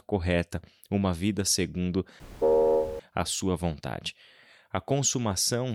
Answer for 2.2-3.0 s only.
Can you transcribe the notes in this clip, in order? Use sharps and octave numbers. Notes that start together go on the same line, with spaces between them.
D#2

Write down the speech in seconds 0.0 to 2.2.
correta, uma vida segundo